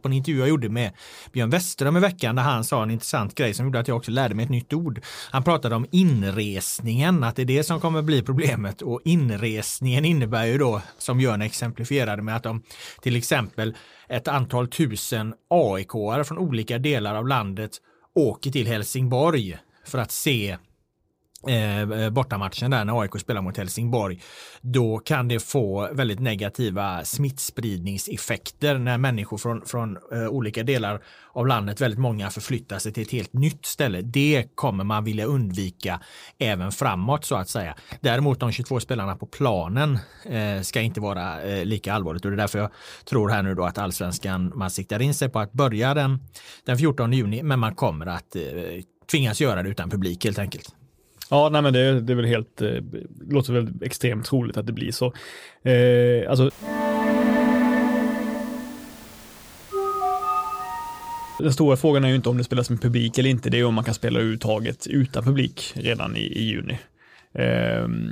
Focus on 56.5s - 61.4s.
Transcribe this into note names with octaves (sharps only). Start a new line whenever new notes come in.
A3 B3 D4
G4 D#6
F#5 D6
A5 D#6
A#5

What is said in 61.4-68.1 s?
den stora frågan är ju inte om det spelas med publik eller inte, det är om man kan spela överhuvudtaget utan publik redan i, i juni. Eh,